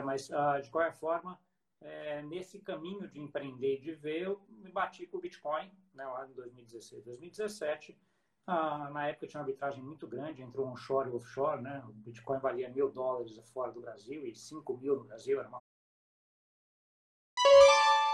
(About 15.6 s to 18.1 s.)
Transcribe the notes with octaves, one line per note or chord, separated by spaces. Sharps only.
B5
C#5
C6
D6
A5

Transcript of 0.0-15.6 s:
Mas, uh, de qualquer forma, é, nesse caminho de empreender e de ver, eu me bati com o Bitcoin, né, lá em 2016, 2017 ah, na época tinha uma arbitragem muito grande entre o onshore e o offshore, né? O Bitcoin valia mil dólares fora do Brasil e cinco mil no Brasil, era uma